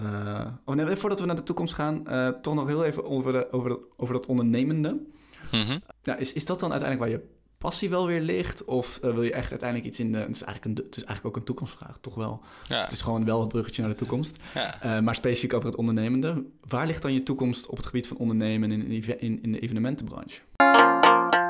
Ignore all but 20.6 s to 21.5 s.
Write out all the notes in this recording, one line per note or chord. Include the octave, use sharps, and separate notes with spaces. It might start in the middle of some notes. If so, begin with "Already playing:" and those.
Already playing: C#4 F4
F3 A#3
F3 A#3
F3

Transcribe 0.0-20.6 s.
Uh, oh nee, voordat we naar de toekomst gaan, uh, toch nog heel even over, de, over, de, over dat ondernemende. Mm -hmm. nou, is, is dat dan uiteindelijk waar je passie wel weer ligt? Of uh, wil je echt uiteindelijk iets in de... Het is eigenlijk, een, het is eigenlijk ook een toekomstvraag, toch wel? Ja. Dus het is gewoon wel het bruggetje naar de toekomst. Ja. Maar specifiek over het ondernemende. Waar ligt dan je toekomst op het gebied van ondernemen in, in, in de evenementenbranche?